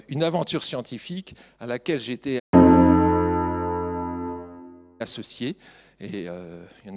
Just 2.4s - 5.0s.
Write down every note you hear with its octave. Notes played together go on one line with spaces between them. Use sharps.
F2 C4 D#4